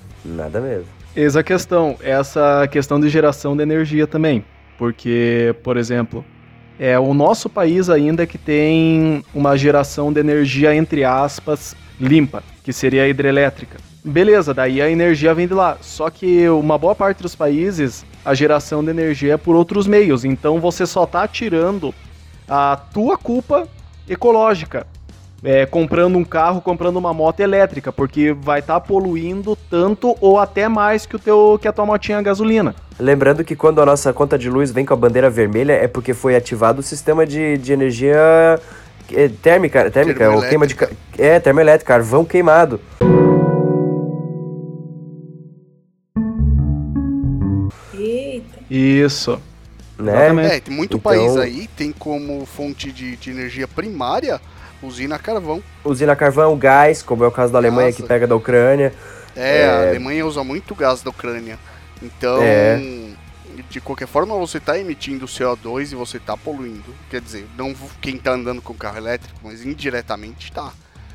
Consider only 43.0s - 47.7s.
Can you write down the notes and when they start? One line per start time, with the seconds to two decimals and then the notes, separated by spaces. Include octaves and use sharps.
43.01 D3 E3 F#3 A#3 B4
46.16 A3
46.39 C#2
46.59 D2
46.96 C#4
47.24 F1
47.41 G2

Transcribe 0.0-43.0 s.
Nada mesmo. Eis a questão, essa questão de geração de energia também. Porque, por exemplo, é o nosso país ainda que tem uma geração de energia, entre aspas, limpa, que seria a hidrelétrica. Beleza, daí a energia vem de lá. Só que uma boa parte dos países, a geração de energia é por outros meios. Então você só está tirando a tua culpa ecológica. É, comprando um carro, comprando uma moto elétrica, porque vai estar tá poluindo tanto ou até mais que, o teu, que a tua motinha a gasolina. Lembrando que quando a nossa conta de luz vem com a bandeira vermelha é porque foi ativado o sistema de, de energia é, térmica, térmica ou queima de é termoelétrica, carvão queimado.